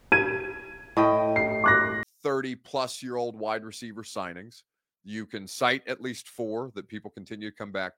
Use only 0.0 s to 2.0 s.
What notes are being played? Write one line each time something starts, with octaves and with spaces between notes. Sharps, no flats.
G#6 D#7
A2 D#5 G5
C7
D6 F#6 A#6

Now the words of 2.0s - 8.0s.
30 plus year old wide receiver signings. You can cite at least four that people continue to come back